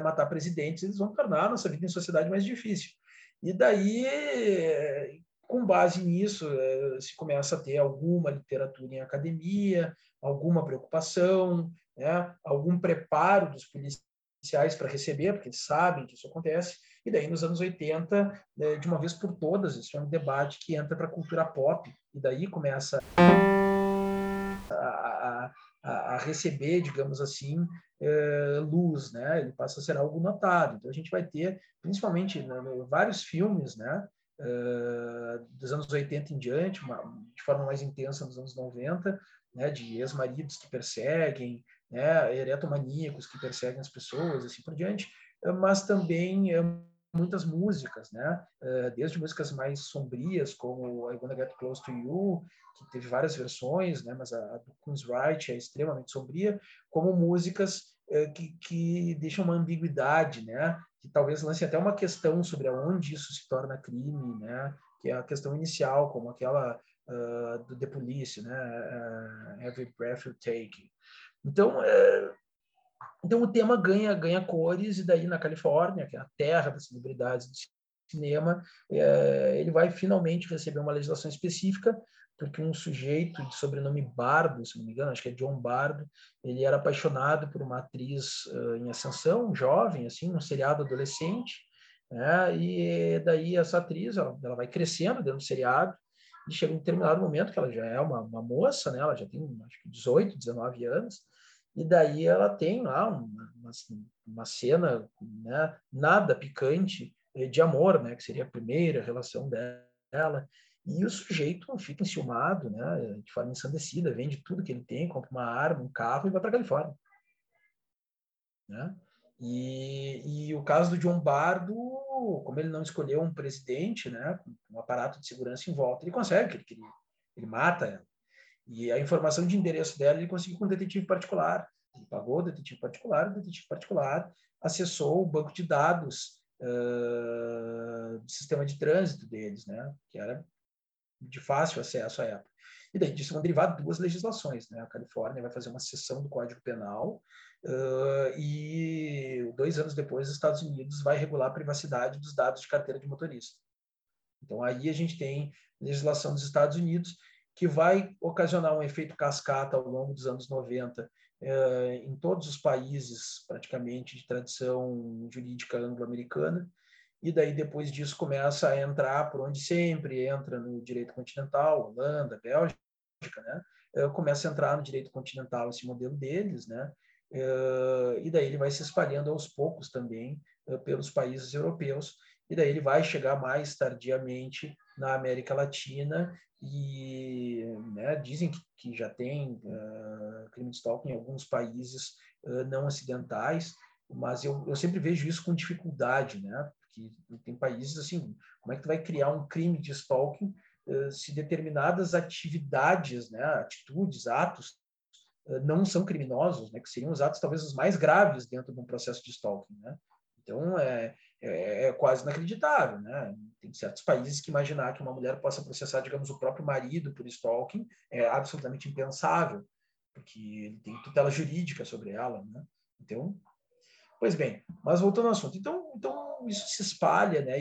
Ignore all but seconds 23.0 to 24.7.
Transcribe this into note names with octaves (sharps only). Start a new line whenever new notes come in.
F3
G3